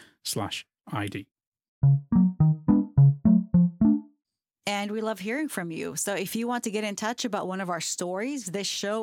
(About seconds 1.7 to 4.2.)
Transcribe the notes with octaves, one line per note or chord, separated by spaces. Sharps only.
C#3
F#3 A#3
D#3
G#3 B3 D4
C#3
F#3 A3
F3
A3 D4